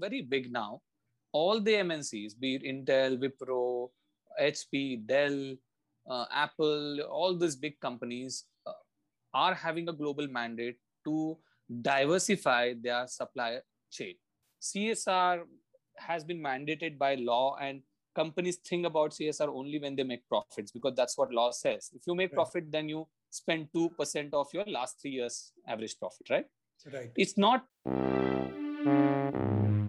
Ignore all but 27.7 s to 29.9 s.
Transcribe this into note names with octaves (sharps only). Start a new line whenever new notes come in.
C2 G4 E5
D4
C#3
C2 G#2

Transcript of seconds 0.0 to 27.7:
very big now. All the MNCs, be it Intel, Wipro, HP, Dell, uh, Apple, all these big companies uh, are having a global mandate to diversify their supply chain. CSR has been mandated by law and companies think about CSR only when they make profits because that's what law says. If you make right. profit, then you spend 2% of your last three years average profit, right? Right. It's not